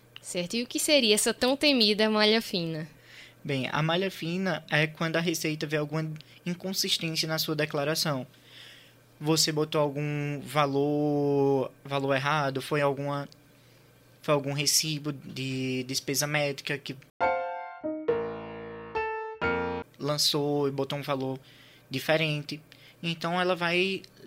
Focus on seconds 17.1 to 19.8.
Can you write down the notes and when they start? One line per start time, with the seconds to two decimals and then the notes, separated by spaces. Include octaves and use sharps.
17.21 C5 F5 F#5 A5 C#7
17.84 D#4
18.08 A1 A#4
18.95 A4 E7
19.42 F2 A#3 F6 C#7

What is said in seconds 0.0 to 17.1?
Certo. E o que seria essa tão temida malha fina? Bem, a malha fina é quando a Receita vê alguma inconsistência na sua declaração você botou algum valor valor errado, foi alguma foi algum recibo de despesa médica que